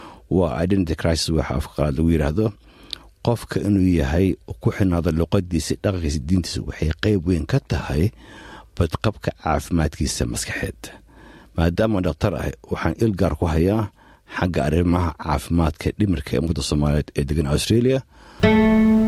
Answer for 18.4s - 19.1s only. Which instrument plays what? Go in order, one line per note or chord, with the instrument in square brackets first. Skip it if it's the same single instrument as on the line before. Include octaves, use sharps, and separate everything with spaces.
[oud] A3